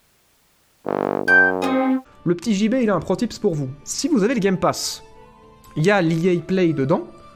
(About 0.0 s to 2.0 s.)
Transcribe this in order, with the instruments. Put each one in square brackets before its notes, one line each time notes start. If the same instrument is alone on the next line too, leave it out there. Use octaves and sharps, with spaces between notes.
[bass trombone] G1
[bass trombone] F#2 [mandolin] G5 G6
[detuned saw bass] C4 [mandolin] D#4 F4 G#4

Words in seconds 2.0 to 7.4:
le petit JB, il a un pro tips pour vous. Si vous avez le Game Pass, il y a l'EA Play dedans,